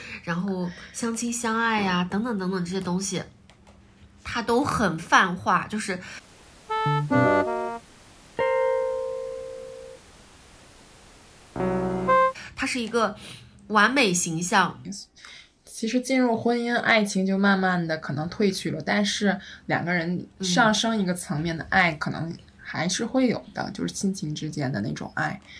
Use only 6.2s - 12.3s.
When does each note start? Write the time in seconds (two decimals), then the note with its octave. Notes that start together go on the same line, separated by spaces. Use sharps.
6.70 A4
6.86 D3
7.11 G2 B2 C4 D4
7.24 F#4 D#5
7.46 A#3
8.39 A#4 C5
11.55 C2 F#3
12.08 C5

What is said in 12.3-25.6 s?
它是一个完美形象。其实进入婚姻，爱情就慢慢的可能褪去了，但是两个人上升一个层面的爱，可能还是会有的，就是亲情之间的那种爱，